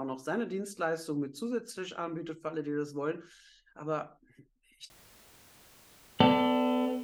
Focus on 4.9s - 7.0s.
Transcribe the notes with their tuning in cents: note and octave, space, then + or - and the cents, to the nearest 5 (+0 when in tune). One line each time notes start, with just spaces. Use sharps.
B3 +35 A4 +10 D5 +0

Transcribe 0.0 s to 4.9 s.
noch seine Dienstleistung mit zusätzlich anbietet für alle, die das wollen. Aber ich